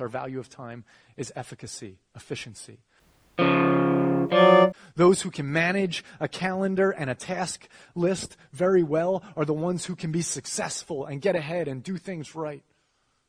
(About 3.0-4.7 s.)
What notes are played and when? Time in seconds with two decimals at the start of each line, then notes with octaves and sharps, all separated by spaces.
3.39 C#3 F3
4.32 F3 F#3 D5